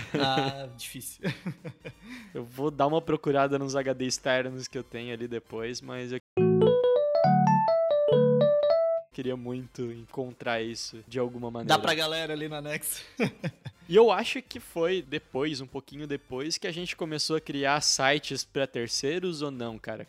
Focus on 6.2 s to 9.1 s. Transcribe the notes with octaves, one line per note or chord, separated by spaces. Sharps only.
A2 E3 A3 F#4
A4
B4
B4
D5
E5
D3 F#3 A3 F#5
A5
E5
D5
A4
D3 F#3 A3 B4
D5
D5
E5